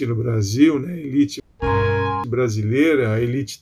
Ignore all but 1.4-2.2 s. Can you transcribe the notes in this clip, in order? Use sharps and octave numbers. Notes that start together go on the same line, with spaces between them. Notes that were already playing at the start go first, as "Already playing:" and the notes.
G2 B2 C#4 A#4 G#5 A#5 C6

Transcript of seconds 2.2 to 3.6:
brasileira, a elite